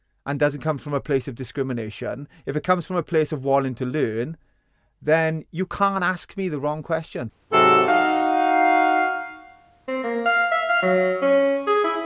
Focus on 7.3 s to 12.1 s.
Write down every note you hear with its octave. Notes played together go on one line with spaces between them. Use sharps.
G#2 C3 F#3 A4
D#4 F#4 F5
C4
A#3
F5
E5
F5
F#3
C#4
G#4
E4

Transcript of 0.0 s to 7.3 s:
and doesn't come from a place of discrimination, if it comes from a place of wanting to learn, then you can't ask me the wrong question.